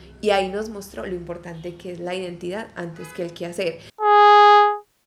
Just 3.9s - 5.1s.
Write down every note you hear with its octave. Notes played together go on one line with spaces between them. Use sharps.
G#4